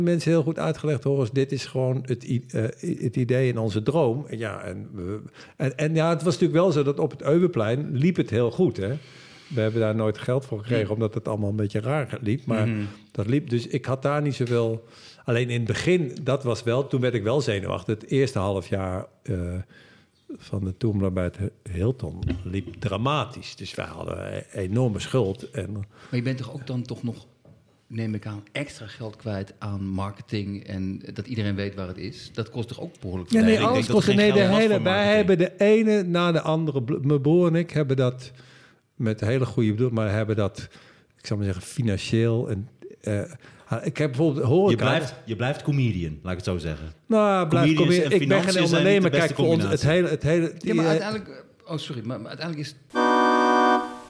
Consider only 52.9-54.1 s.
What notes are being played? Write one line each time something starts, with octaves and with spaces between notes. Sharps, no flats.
B3 D4 D#4 F#4 D6 G6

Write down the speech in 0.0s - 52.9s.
mensen heel goed uitgelegd, Horus, dit is gewoon het, eh, het idee in onze droom. En Ja, en, en, en ja, het was natuurlijk wel zo dat op het Euwenplein liep het heel goed, hè. We hebben daar nooit geld voor gekregen, omdat het allemaal een beetje raar liep. Maar dat liep, dus ik had daar niet zoveel... Alleen in het begin, dat was wel, toen werd ik wel zenuwachtig. Het eerste half jaar eh, van de het Hilton liep dramatisch. Dus wij hadden een enorme schuld. En Maar je bent toch ook dan toch nog, neem ik aan, extra geld kwijt aan marketing en dat iedereen weet waar het is. Dat kost toch ook behoorlijk veel? Ja, nee, alles geen Nee, de hele, wij hebben de ene na de andere. Mijn broer en ik hebben dat met hele goede bedoel, maar hebben dat, ik zou maar zeggen, financieel. En, eh, ik heb bijvoorbeeld horeca. Je blijft, je blijft comedian, laat ik het zo zeggen. nou, blijf en Ik ben geen ondernemer. Kijk, voor ons het hele, het hele. Ja, maar eh, uiteindelijk, oh sorry, maar, maar uiteindelijk is